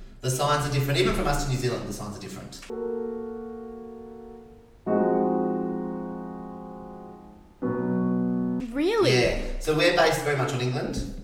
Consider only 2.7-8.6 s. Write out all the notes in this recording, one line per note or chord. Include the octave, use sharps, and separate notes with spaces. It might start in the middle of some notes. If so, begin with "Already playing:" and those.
Already playing: A#3 F#4 A4
F3 G#3 C4 D#4 F#4
B2 F#3 B3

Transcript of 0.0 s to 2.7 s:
The signs are different. Even from us to New Zealand, the signs are different.